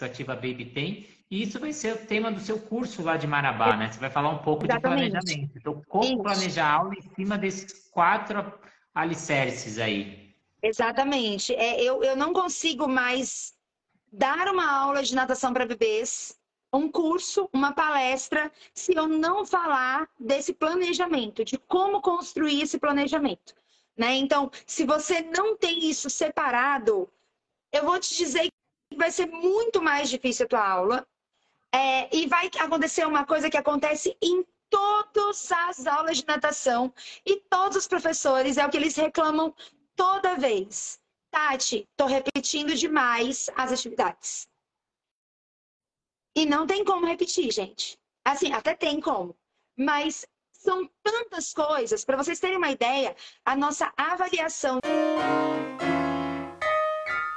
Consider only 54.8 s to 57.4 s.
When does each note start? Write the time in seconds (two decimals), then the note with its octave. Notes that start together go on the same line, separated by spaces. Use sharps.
54.83 D#4 F4 D5
55.17 C#3 D#4 A#4 F#5 C6
55.54 C4
55.79 F2 E3 C#4 F4 E5 E6
56.62 D#5 D#6 A6 B6 C#7
57.06 D#6 F6 A6 B6 C#7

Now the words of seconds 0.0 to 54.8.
que a Ativa Baby tem. E isso vai ser o tema do seu curso lá de Marabá, né? Você vai falar um pouco Exatamente. de planejamento. Então, como isso. planejar a aula em cima desses quatro alicerces aí? Exatamente. É, eu, eu não consigo mais dar uma aula de natação para bebês, um curso, uma palestra, se eu não falar desse planejamento, de como construir esse planejamento. Né? Então, se você não tem isso separado, eu vou te dizer que vai ser muito mais difícil a tua aula é, e vai acontecer uma coisa que acontece em todas as aulas de natação e todos os professores, é o que eles reclamam toda vez. Tati, tô repetindo demais as atividades. E não tem como repetir, gente. Assim, até tem como. Mas são tantas coisas. Para vocês terem uma ideia, a nossa avaliação